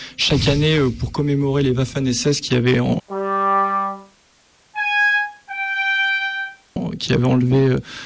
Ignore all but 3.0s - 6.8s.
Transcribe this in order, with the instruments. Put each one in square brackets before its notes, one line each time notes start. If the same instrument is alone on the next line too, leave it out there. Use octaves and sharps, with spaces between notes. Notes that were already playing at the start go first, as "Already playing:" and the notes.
[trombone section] G3
[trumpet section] G#5
G5